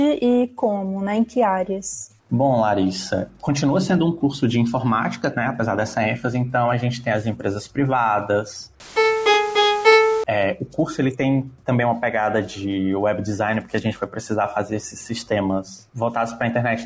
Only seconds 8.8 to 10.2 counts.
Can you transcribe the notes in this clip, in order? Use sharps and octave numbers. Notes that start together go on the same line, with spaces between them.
A4
G#4
G#4
A4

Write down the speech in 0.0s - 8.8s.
e como, né, em que áreas? Bom, Larissa, continua sendo um curso de informática, né? Apesar dessa ênfase, então a gente tem as empresas privadas.